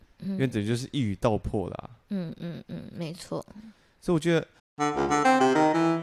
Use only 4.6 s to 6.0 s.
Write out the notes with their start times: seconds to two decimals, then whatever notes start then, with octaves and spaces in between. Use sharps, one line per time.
4.80 D3
4.96 C#2
5.10 D3
5.25 C4
5.40 C3
5.55 D#3
5.74 E3